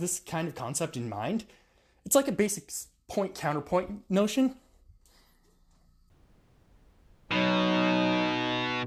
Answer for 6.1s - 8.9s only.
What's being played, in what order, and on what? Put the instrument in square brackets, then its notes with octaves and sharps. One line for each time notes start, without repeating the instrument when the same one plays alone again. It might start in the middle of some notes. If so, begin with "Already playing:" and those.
[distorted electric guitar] B2 [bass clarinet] F#3 [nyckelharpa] D#4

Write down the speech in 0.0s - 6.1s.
this kind of concept in mind. It's like a basic point counterpoint notion.